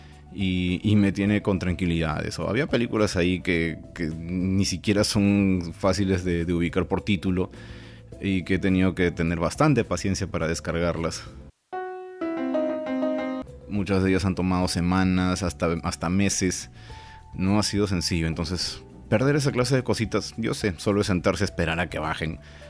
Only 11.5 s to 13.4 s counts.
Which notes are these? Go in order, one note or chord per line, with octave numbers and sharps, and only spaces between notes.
F#4
E4
C4
D#4
D#4
C4
D#4
C4